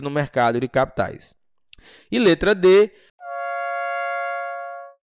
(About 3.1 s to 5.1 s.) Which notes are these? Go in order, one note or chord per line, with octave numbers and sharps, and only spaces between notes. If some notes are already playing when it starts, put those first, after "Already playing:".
C#5 F5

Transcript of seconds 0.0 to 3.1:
no mercado de capitais. E letra D,